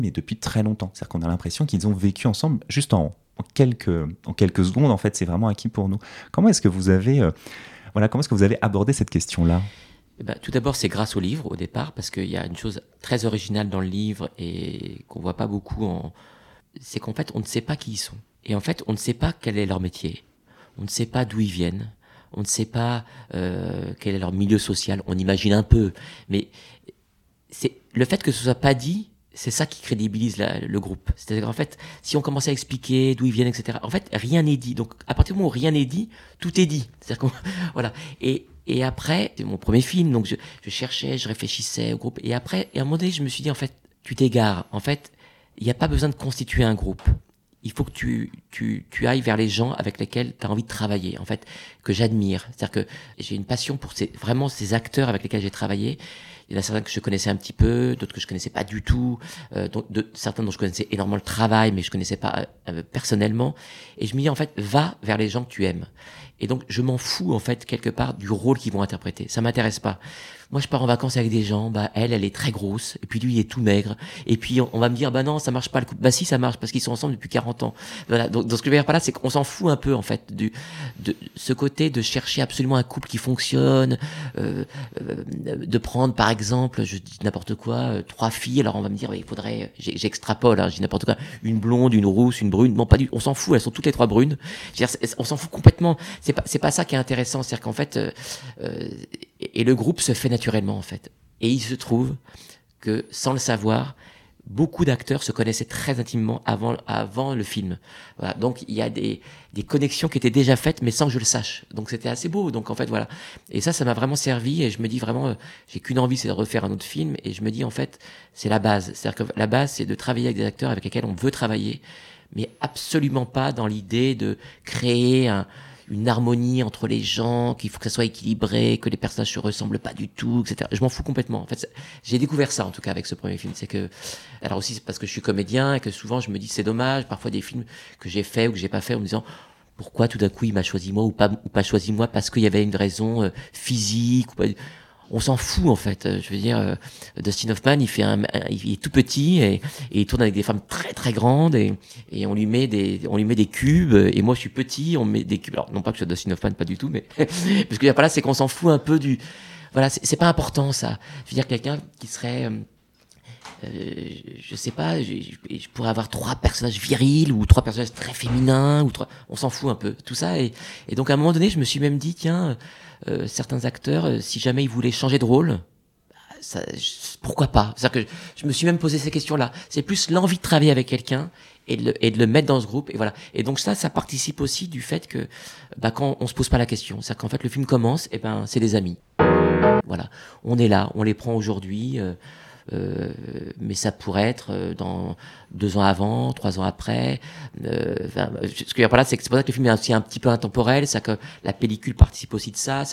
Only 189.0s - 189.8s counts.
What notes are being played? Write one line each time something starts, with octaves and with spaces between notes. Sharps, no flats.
E2 D#3 F#3 B3 G#4
B2 G#3 B3 A4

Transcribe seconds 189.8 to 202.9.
Voilà, on est là, on les prend aujourd'hui. euh, euh, mais ça pourrait être euh, dans deux ans avant, trois ans après. Euh, enfin, ce y a par là, c'est que c'est pour ça que le film est aussi un petit peu intemporel, c'est que la pellicule participe aussi de ça.